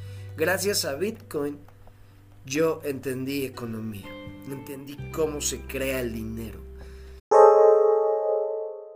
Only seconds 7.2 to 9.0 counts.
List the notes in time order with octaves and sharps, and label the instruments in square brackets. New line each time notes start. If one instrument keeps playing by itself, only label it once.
[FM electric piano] G#4 A4 C5 C#5 D#5